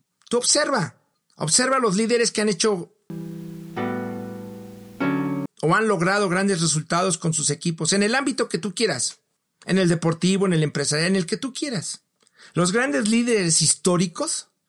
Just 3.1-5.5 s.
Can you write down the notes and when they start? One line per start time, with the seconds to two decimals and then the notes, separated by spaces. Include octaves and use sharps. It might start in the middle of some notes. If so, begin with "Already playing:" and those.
Already playing: E3 G3
3.76 A2 G3 B3 F#4 A4
5.00 D3 F#3 C#4